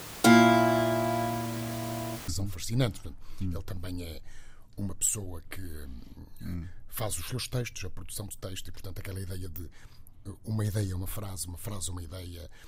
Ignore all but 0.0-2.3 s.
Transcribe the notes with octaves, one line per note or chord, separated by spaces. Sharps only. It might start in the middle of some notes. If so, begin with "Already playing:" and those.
A#2 E4 F5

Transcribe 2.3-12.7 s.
são fascinantes. Portanto, uhum. Ele também é uma pessoa que uhum. faz os seus textos, a produção de texto, e, portanto, aquela ideia de uma ideia, uma frase, uma frase, uma ideia,